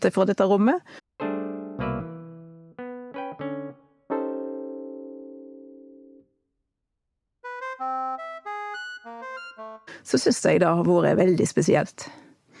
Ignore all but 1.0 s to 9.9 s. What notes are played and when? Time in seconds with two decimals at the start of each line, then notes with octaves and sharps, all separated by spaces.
1.20 G3 A3 D4 G#4 A4 C5
1.79 C2 B2 A#3 B4 D5 E5
2.00 E3
2.79 B3
3.14 C#4 B4 G5
3.39 D3 C#4
4.10 C#4 D#4 G4 A4 C5
7.44 B4
7.61 C5
7.80 C4
8.18 E5
8.46 G#4
8.74 F#6
9.05 A#3
9.21 C5
9.37 F6
9.58 A3